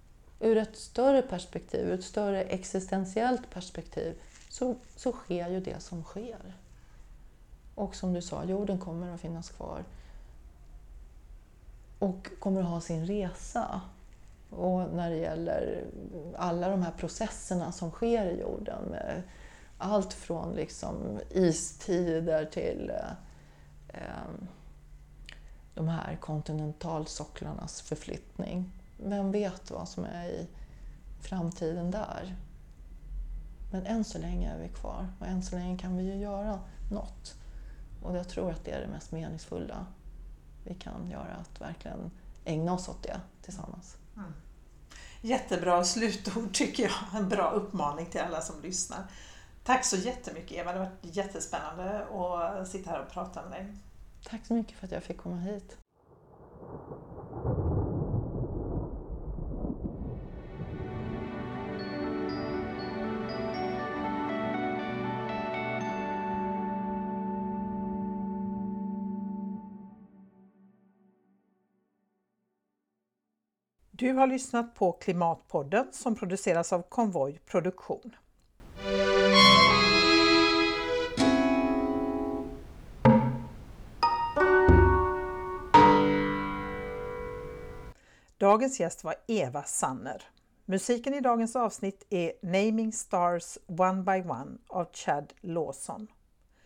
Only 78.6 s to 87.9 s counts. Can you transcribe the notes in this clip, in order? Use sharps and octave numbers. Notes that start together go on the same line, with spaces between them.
G3 B4 D5
F2 C3 E5 C6 C#6
E4 G#4 E5
B4
C4 C#4 E4 F#4 G#4
C3 A3 A#3
A#5 D#6
D4 F#4
C2 F2
G2 D3 A#5 D#6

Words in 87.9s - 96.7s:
Dagens gäst var Eva Sanner. Musiken i dagens avsnitt är Naming Stars One by One av Chad Lawson.